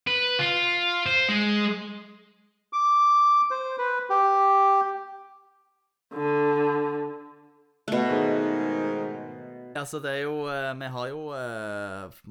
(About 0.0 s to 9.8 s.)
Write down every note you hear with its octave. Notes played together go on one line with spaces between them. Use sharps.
B4
F4
C5
G#3
D6
C5
B4
G4
D3
B2 A3
G#2 D#3